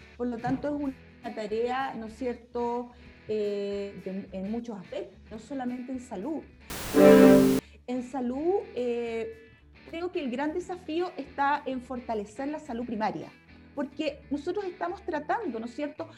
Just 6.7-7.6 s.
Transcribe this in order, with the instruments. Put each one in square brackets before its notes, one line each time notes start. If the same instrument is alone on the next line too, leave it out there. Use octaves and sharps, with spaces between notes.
[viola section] D3 G3 C4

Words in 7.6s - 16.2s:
en salud, eh, creo que el gran desafío está en fortalecer la salud primaria, porque nosotros estamos tratando, ¿no es cierto?